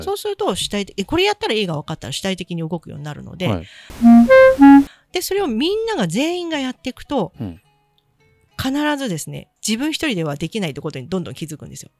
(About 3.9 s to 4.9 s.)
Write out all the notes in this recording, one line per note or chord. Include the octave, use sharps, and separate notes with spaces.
A#3
C5
C#4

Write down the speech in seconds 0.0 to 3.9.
そうすると主体的、えこれやったらいいが分かったら主体的に動くようになるので、はい